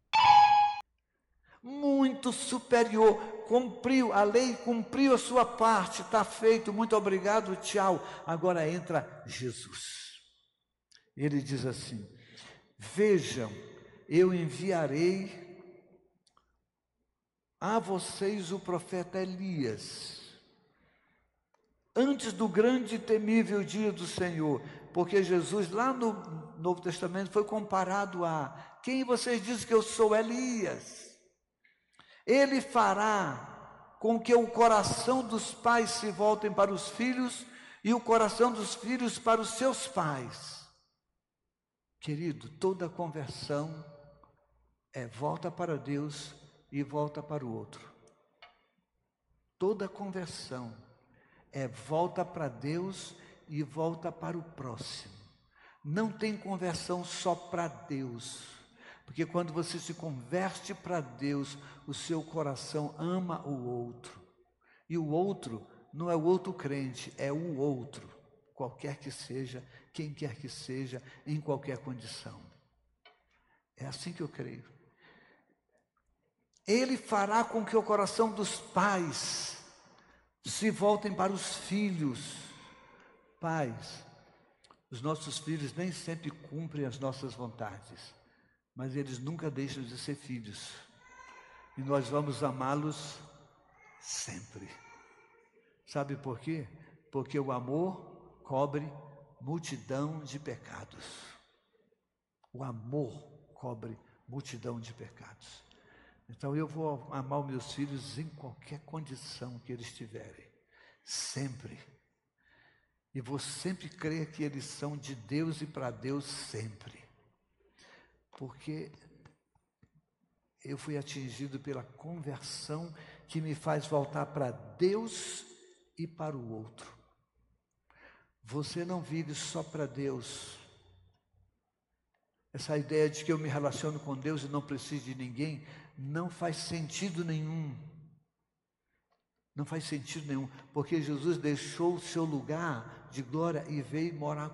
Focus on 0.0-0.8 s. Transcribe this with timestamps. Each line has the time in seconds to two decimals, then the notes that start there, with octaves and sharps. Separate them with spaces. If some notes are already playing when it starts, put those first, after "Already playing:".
0.15 A5
0.20 B5
0.25 G#5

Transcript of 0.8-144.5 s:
Muito superior, cumpriu a lei, cumpriu a sua parte, está feito, muito obrigado, tchau. Agora entra Jesus. Ele diz assim: Vejam, eu enviarei a vocês o profeta Elias, antes do grande e temível dia do Senhor, porque Jesus, lá no Novo Testamento, foi comparado a quem vocês dizem que eu sou Elias. Ele fará com que o coração dos pais se voltem para os filhos e o coração dos filhos para os seus pais. Querido, toda conversão é volta para Deus e volta para o outro. Toda conversão é volta para Deus e volta para o próximo. Não tem conversão só para Deus. Porque quando você se converte para Deus, o seu coração ama o outro. E o outro não é o outro crente, é o outro, qualquer que seja, quem quer que seja, em qualquer condição. É assim que eu creio. Ele fará com que o coração dos pais se voltem para os filhos. Pais, os nossos filhos nem sempre cumprem as nossas vontades, mas eles nunca deixam de ser filhos. E nós vamos amá-los sempre. Sabe por quê? Porque o amor cobre multidão de pecados. O amor cobre multidão de pecados. Então eu vou amar os meus filhos em qualquer condição que eles estiverem, sempre. E vou sempre crer que eles são de Deus e para Deus sempre. Porque eu fui atingido pela conversão que me faz voltar para Deus e para o outro. Você não vive só para Deus, essa ideia de que eu me relaciono com Deus e não preciso de ninguém não faz sentido nenhum. Não faz sentido nenhum, porque Jesus deixou o seu lugar de glória e veio morar